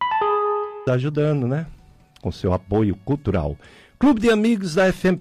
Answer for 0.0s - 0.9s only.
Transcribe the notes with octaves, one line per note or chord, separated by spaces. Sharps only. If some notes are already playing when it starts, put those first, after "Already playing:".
B5
A5
G#4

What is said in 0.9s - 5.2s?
ajudando, né? Com seu apoio cultural. Clube de Amigos da FM